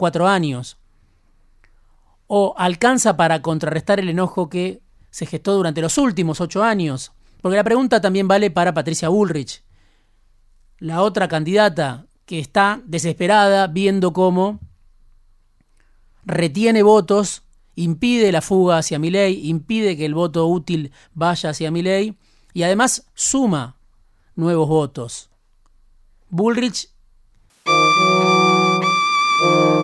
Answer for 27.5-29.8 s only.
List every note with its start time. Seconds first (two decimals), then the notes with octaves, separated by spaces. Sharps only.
27.67 D#3 F3 D6
27.96 E3 F#3
28.25 D6
28.83 D6
29.40 D#3 F3